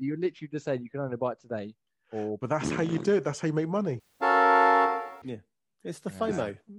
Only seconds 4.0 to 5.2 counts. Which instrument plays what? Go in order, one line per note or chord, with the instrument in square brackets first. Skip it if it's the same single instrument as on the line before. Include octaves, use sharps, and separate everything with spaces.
[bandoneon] C#4 F#4 A4 A#4 F5 A5